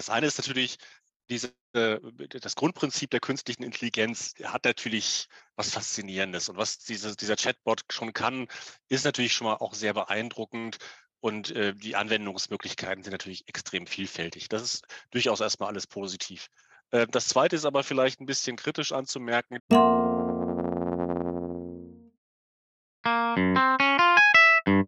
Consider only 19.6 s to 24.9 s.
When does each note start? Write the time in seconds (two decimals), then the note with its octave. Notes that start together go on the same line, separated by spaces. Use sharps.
19.71 F2 A#3 E5 F#5 C6
23.06 A#3
23.37 F#2
23.56 C4
23.80 C#4
23.99 F4
24.17 G#5
24.34 E5
24.67 G2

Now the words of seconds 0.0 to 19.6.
Das eine ist natürlich diese, das Grundprinzip der künstlichen Intelligenz hat natürlich was Faszinierendes. Und was diese, dieser Chatbot schon kann, ist natürlich schon mal auch sehr beeindruckend. Und äh, die Anwendungsmöglichkeiten sind natürlich extrem vielfältig. Das ist durchaus erstmal alles positiv. Äh, das zweite ist aber vielleicht ein bisschen kritisch anzumerken.